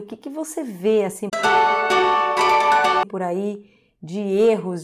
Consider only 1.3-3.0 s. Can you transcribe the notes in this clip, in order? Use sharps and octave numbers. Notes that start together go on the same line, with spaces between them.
E5
F#4 A4 D5 F#5
F#4 A4 D5
F#4 A4 D5 B5
D6
A5
F#5
F#4 A4 D5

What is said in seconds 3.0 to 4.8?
por aí, de erros,